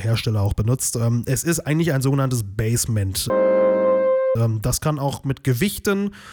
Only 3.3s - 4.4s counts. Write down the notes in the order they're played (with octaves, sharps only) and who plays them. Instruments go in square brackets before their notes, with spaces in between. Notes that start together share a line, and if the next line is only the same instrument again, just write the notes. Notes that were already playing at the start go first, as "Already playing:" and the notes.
Already playing: [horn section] A2 G3 C4 D#4 C5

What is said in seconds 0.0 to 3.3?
Hersteller auch benutzt. Ähm, es ist eigentlich ein sogenanntes Basement.